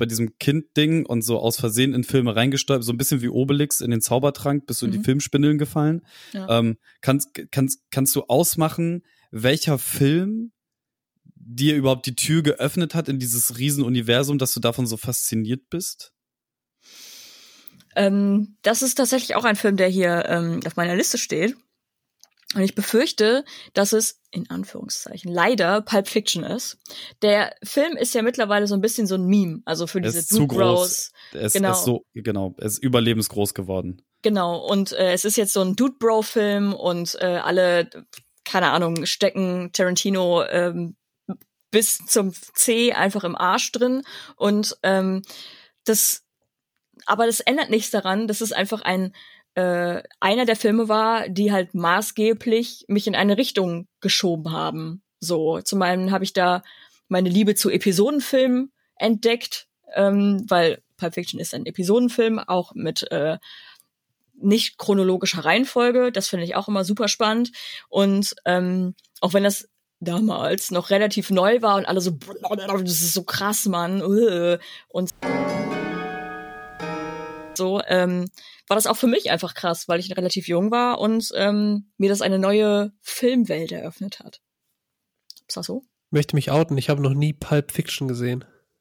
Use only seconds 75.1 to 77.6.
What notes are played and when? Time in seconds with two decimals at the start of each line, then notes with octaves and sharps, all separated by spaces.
75.23 C#2 F#2 F#3 C4 D5 C#6
75.48 F3 G#3 A3 C#5 C#6
75.71 D#4 A4 F#5
75.91 D#6 G#6
76.80 E3 D#4 A#4